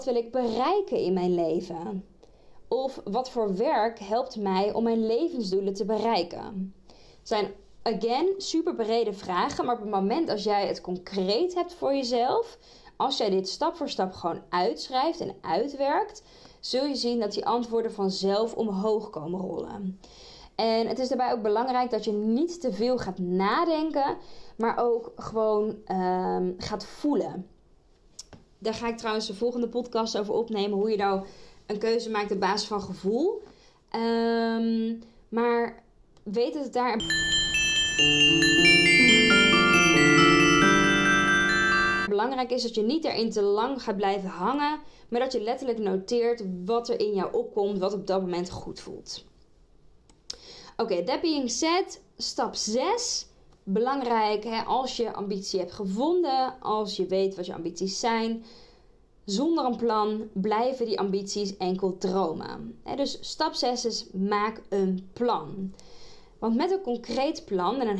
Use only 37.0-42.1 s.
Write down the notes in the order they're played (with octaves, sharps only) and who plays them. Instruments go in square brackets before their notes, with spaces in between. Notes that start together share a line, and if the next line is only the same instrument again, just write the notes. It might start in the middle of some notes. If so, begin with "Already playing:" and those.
Already playing: [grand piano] E3 [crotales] G7
[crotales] A6
G7
E7
G7
[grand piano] D3 [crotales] F7
[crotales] F7
[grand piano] E3
[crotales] A6
[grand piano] F3
[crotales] D7
C7
[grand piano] B3
[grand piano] A3 [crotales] G7
[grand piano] G3 [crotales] F6
[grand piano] F3 [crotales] D6
[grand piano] F3 [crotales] E7
[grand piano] E3
[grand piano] D3 [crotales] B6
[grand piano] E3
[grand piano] F3 [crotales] E6
[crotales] E7
[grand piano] G3 [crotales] G6
[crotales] G6
G6
G6
A6
D6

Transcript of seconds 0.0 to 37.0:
wil ik bereiken in mijn leven? Of wat voor werk helpt mij om mijn levensdoelen te bereiken? Zijn, again, super brede vragen, maar op het moment als jij het concreet hebt voor jezelf, als jij dit stap voor stap gewoon uitschrijft en uitwerkt, zul je zien dat die antwoorden vanzelf omhoog komen rollen. En het is daarbij ook belangrijk dat je niet te veel gaat nadenken, maar ook gewoon um, gaat voelen. Daar ga ik trouwens de volgende podcast over opnemen. Hoe je nou een keuze maakt op basis van gevoel. Um, maar weet dat het daar